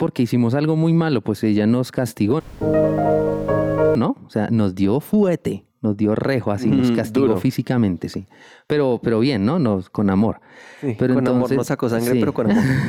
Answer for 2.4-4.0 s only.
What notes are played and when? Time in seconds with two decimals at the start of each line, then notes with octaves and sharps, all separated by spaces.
2.61 G#2 D#3 G#3 D#4 A#4
2.74 D#5
2.84 C#5
2.98 F5
3.05 A#4 D#5
3.27 C#5
3.48 G#2 D#3 G#3 D#4 C#5
3.78 A#4 D#5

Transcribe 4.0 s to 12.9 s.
¿no? O sea, nos dio fuete, nos dio rejo, así nos castigó físicamente, sí. Pero, pero bien, ¿no? Nos, con amor. pero con amor no sacó sangre, pero con amor.